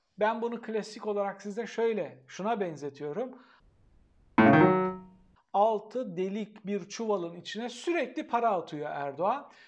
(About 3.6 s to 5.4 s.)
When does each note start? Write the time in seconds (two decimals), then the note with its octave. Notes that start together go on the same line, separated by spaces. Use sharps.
4.38 A2
4.46 C#3
4.53 D#3
4.61 F#3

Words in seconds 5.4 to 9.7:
Altı delik bir çuvalın içine sürekli para atıyor Erdoğan